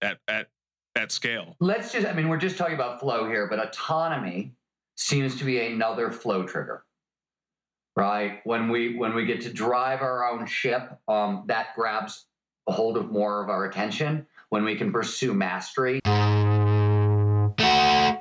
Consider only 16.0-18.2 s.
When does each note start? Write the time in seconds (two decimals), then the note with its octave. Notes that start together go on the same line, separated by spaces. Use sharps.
16.06 G#2
17.60 A3 F#4